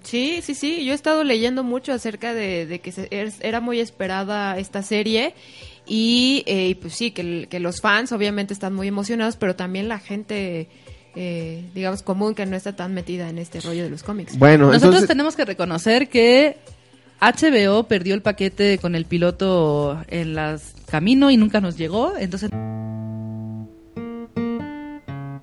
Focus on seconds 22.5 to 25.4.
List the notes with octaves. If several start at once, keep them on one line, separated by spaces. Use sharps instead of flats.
A2
A#3
A#3
D4
C#3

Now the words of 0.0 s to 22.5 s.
Sí, sí, sí. Yo he estado leyendo mucho acerca de, de que se- es- era muy esperada esta serie. Y, eh, y pues sí, que, que los fans obviamente están muy emocionados, pero también la gente, eh, digamos, común que no está tan metida en este rollo de los cómics. Bueno, Nosotros entonces tenemos que reconocer que HBO perdió el paquete con el piloto en las camino y nunca nos llegó, entonces